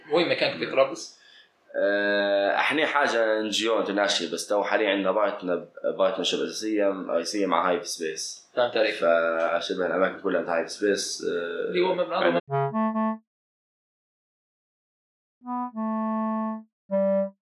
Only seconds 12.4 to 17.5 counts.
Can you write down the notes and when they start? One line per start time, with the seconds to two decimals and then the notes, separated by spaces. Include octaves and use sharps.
12.50 C#3
12.72 A3
12.95 A3
15.44 B3
15.74 A3
16.92 G3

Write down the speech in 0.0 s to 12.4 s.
وين مكانك في طرابلس؟ آه، إحنا حاجة NGO international بس تو حاليا عندنا partner partnership أساسية رئيسيه مع هايب سبيس. فهمت عليك فشبه الأماكن كلها بتاع هايب سبيس آه، اللي هو مبنى عندنا.